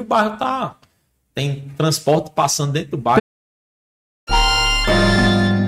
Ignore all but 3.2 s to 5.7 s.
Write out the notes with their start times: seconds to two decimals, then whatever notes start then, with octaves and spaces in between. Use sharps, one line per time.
4.29 D1 A#4 G5 A#5 C6 F6
4.87 G#2 F3 G3 F4 F#4 D#5 A6
5.18 B3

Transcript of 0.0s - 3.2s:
o bairro tá. Tem transporte passando dentro do bairro.